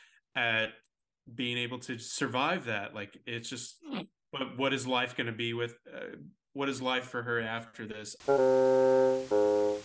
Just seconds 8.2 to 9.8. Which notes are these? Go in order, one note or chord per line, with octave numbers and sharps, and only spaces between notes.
C#3
C3
G#2